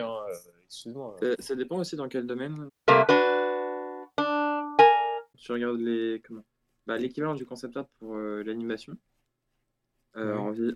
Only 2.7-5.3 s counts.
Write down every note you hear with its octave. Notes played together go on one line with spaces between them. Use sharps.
C3 G3 A3 A#3
D4 F#4 B4
D4
A#4 G#5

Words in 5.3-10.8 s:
Tu regardes les comment bah, l'équivalent du concept art pour euh, l'animation. Euh, Ouais.